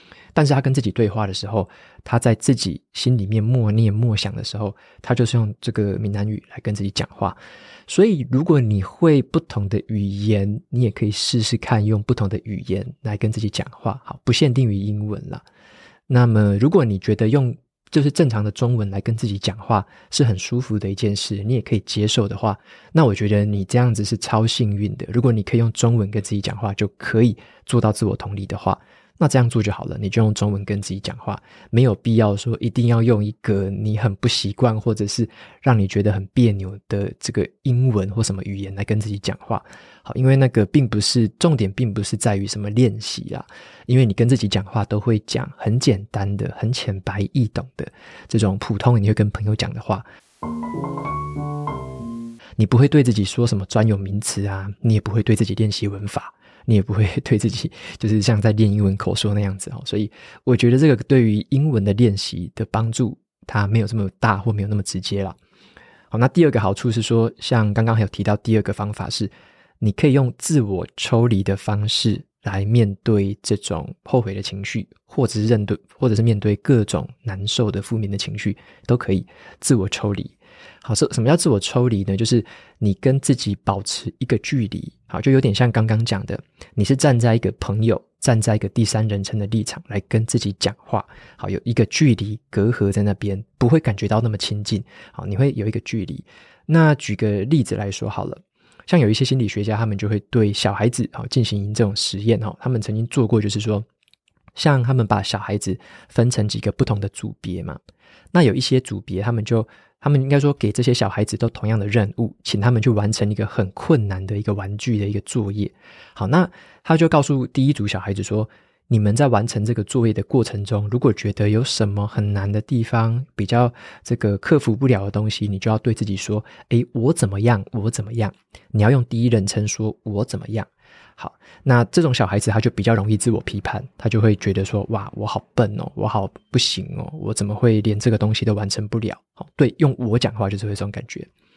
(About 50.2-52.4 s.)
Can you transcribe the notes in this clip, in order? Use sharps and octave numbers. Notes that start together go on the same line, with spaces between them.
D#2 C6
B5
C#3 E3
C6
C6
D2 C#6
D3
C2 C6
A#2